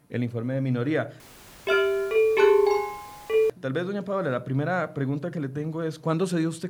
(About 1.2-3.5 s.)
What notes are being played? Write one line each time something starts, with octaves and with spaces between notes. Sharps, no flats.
G4 E5 F6 D7
A4
G4 G#4 A5 C6 F#6
G#5 C6
A4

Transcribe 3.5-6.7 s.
Tal vez, doña Paola, la primera pregunta que le tengo es, ¿cuándo se dio usted